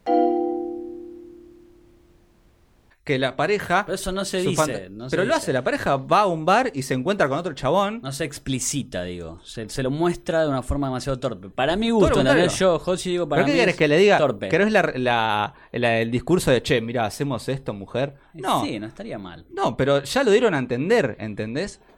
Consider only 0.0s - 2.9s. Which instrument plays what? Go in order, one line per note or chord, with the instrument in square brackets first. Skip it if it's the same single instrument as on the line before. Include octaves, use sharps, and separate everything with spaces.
[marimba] B3 D#4 F4 B4 F5 G5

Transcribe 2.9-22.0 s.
Que la pareja. Pero eso no se dice. pero lo hace, la pareja va a un bar y se encuentra con otro chabón. No se explicita, digo. Se, lo muestra de una forma demasiado torpe. Para mi gusto. Yo, José, digo, para ¿Pero qué querés que le diga? Torpe. ¿Querés la, el discurso de che, mira, hacemos esto, mujer? No. Sí, no estaría mal. No, pero ya lo dieron a entender, ¿entendés?